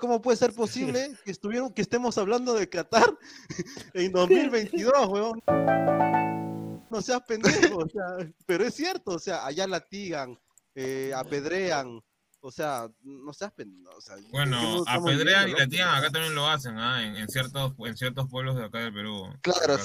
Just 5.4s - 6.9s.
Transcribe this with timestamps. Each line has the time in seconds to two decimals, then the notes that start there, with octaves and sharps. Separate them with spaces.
5.48 A2 E3 A3 C#4 D5 F#5
5.68 E5 G5
5.87 D5 F#5
6.00 F#5 A5
6.13 F#5 A5